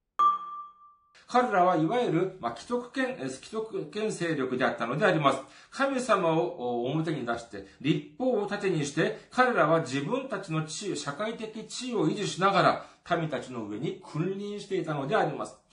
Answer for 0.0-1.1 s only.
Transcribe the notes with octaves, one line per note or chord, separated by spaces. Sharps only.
D6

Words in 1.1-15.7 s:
彼らはいわゆる、まあ、既得権、既得権勢力であったのであります。神様を表に出して、立法を盾にして、彼らは自分たちの地位、社会的地位を維持しながら、民たちの上に君臨していたのであります。